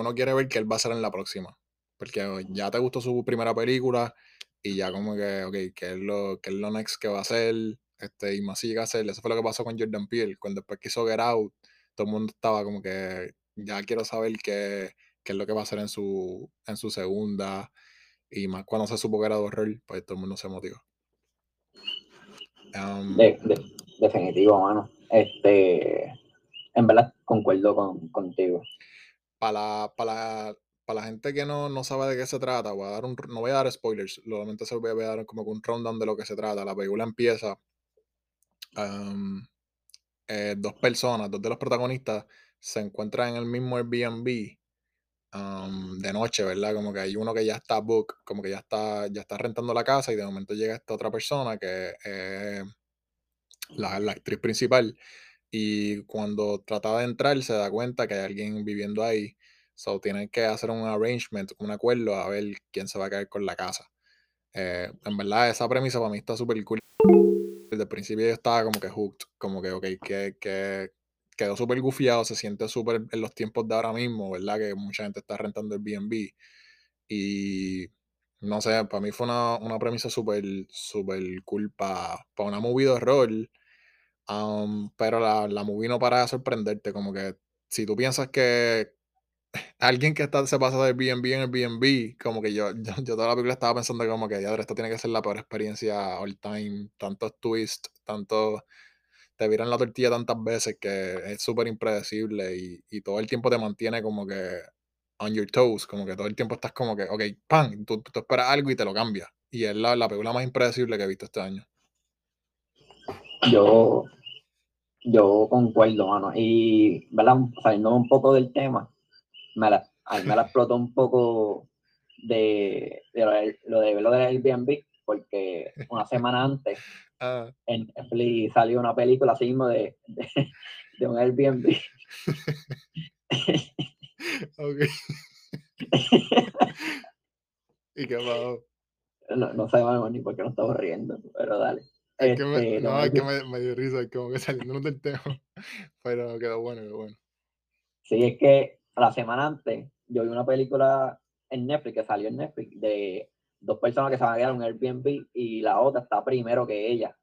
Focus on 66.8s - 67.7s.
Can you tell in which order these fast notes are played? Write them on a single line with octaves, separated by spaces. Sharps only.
A4 G3 F4 G#4